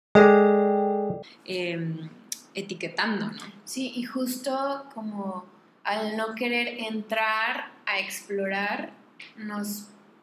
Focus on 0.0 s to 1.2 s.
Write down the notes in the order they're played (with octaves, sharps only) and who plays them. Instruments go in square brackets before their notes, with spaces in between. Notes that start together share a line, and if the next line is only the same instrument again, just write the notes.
[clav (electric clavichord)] G#3 [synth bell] A4 D5 G5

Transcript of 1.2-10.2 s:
em, etiquetando, ¿no? Sí, y justo como al no querer entrar a explorar, nos